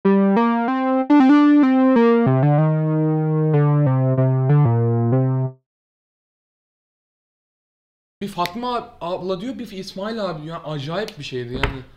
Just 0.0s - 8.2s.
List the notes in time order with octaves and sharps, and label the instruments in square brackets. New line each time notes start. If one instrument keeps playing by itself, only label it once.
[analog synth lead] G3
A#3
C4
D4
C4
D4
C4
A#3
C3
D3
D#3
D3
C3
C3
D3
A#2
C3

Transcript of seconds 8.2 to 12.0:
Bir Fatma abla diyor, bir İsmail abi diyor. Yani acayip bir şeydi yani.